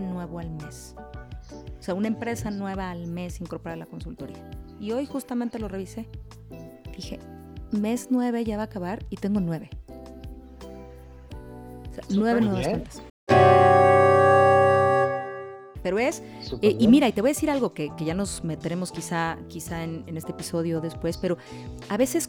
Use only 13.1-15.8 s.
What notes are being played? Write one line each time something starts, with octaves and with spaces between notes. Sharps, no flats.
G2 C3 F#4 G4 C#5